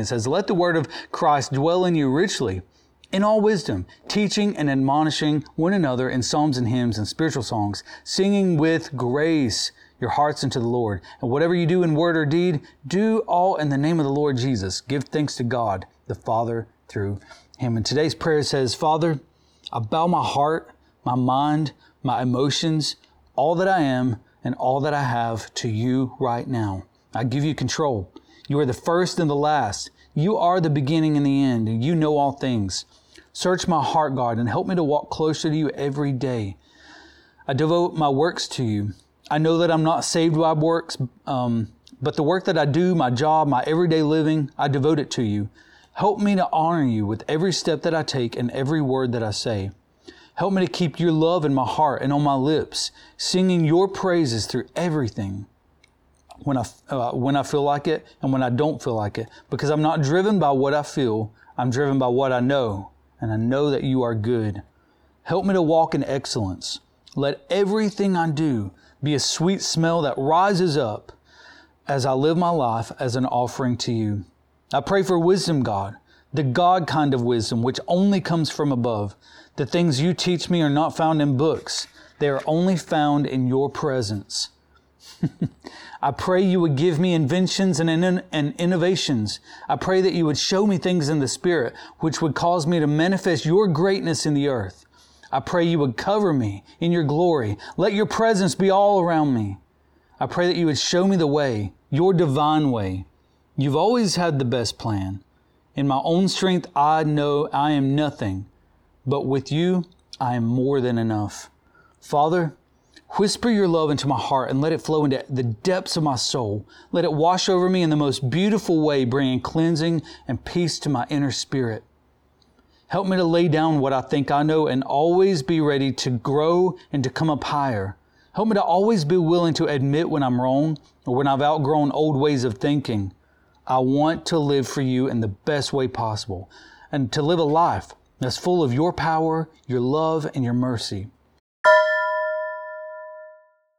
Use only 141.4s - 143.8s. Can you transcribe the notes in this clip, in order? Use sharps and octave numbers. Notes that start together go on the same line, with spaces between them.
D#5 B5 F6 A6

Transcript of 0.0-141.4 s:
It says, let the word of Christ dwell in you richly in all wisdom, teaching and admonishing one another in psalms and hymns and spiritual songs, singing with grace your hearts unto the Lord. And whatever you do in word or deed, do all in the name of the Lord Jesus. Give thanks to God, the Father, through him. And today's prayer says, Father, I bow my heart, my mind, my emotions, all that I am, and all that I have to you right now. I give you control. You are the first and the last. You are the beginning and the end, and you know all things. Search my heart, God, and help me to walk closer to you every day. I devote my works to you. I know that I'm not saved by works, um, But the work that I do, my job, my everyday living, I devote it to you. Help me to honor you with every step that I take and every word that I say. Help me to keep your love in my heart and on my lips, singing your praises through everything when I, uh, when I feel like it and when I don't feel like it. Because I'm not driven by what I feel, I'm driven by what I know, and I know that you are good. Help me to walk in excellence. Let everything I do be a sweet smell that rises up as I live my life as an offering to you. I pray for wisdom, God, the God kind of wisdom, which only comes from above. The things you teach me are not found in books. They are only found in your presence. I pray you would give me inventions and, and innovations. I pray that you would show me things in the Spirit which would cause me to manifest your greatness in the earth. I pray you would cover me in your glory. Let your presence be all around me. I pray that you would show me the way, your divine way. You've always had the best plan. In my own strength, I know I am nothing, but with you, I am more than enough. Father, whisper your love into my heart and let it flow into the depths of my soul. Let it wash over me in the most beautiful way, bringing cleansing and peace to my inner spirit. Help me to lay down what I think I know and always be ready to grow and to come up higher. Help me to always be willing to admit when I'm wrong or when I've outgrown old ways of thinking. I want to live for you in the best way possible and to live a life that's full of your power, your love, and your mercy.